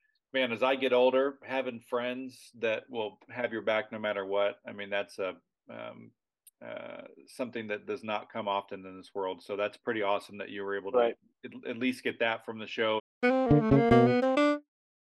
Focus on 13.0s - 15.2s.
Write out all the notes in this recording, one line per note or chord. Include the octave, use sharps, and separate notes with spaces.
B3
C4
D3 A#3
A3
C#3 A3
A#3
B2 A#3
B3
C4
D4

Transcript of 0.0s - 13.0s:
man, as I get older, having friends that will have your back no matter what. I mean, that's a um, uh, something that does not come often in this world. So that's pretty awesome that you were able to right. at, at, least get that from the show.